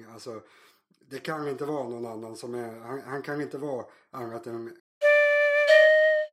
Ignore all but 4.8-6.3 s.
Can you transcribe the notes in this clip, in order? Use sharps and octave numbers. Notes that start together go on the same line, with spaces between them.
D5
D#5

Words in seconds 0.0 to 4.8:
Alltså, det kan inte vara någon annan som är, han, han, kan inte vara annat än